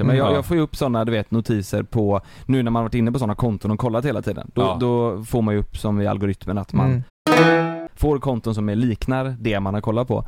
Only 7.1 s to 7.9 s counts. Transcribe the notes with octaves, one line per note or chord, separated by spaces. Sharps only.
D#4
B3
E3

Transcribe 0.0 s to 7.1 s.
Men Mm. jag, Ja. jag får ju upp sådana, du vet, notiser på, nu när man varit inne på sådana konton och kollat hela tiden. Då, Ja. då får man ju upp som i algoritmen att man Mm.